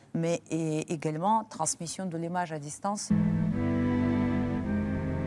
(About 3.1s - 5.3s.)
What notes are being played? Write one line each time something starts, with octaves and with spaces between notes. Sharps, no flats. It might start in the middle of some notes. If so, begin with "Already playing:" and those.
Already playing: G#2 E3 A3
G2 D3 G3 B3 E4
F2 C3 D#3 G#3